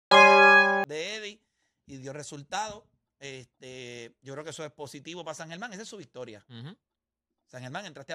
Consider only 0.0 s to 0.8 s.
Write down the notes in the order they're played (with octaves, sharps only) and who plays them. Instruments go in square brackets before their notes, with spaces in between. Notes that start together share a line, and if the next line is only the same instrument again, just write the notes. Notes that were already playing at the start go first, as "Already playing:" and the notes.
[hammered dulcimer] G3 [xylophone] C#5 C6 C7 [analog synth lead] G#5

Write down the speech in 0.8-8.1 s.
de Eddie y dio resultado. Este, yo creo que eso es positivo para San Germán, esa es su victoria. San Germán, entraste